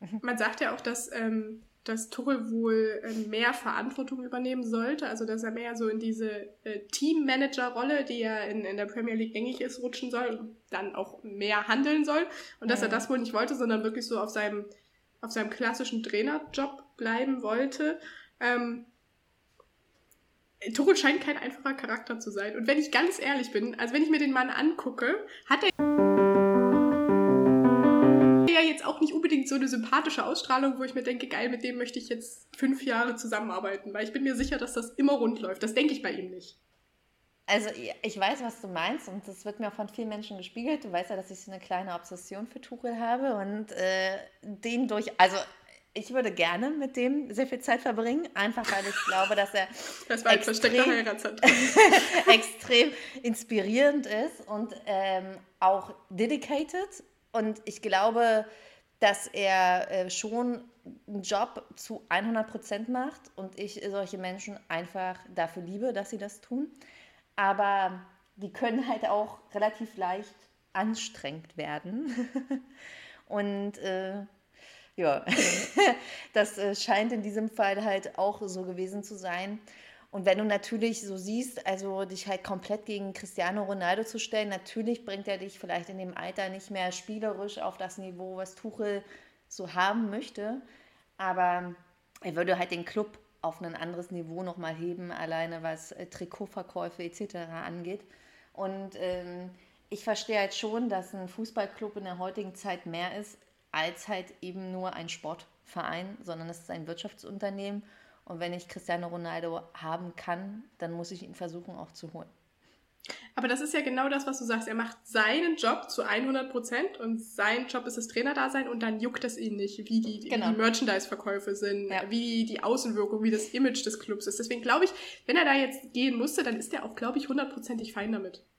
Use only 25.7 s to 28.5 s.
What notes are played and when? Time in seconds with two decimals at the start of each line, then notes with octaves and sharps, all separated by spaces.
25.79 D4
25.98 G3
26.17 G3
26.35 G3
26.54 B3
26.72 D4
26.91 D4
27.09 G3
27.28 C3
27.46 C3
27.64 B3
27.83 D4
28.02 C3
28.21 C3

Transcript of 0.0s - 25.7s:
Man sagt ja auch, dass, ähm, dass Tuchel wohl äh, mehr Verantwortung übernehmen sollte, also dass er mehr so in diese äh, Teammanager-Rolle, die ja in, in der Premier League gängig ist, rutschen soll und dann auch mehr handeln soll. Und dass ja. er das wohl nicht wollte, sondern wirklich so auf seinem, auf seinem klassischen Trainerjob bleiben wollte. Ähm, Tuchel scheint kein einfacher Charakter zu sein. Und wenn ich ganz ehrlich bin, also wenn ich mir den Mann angucke, hat er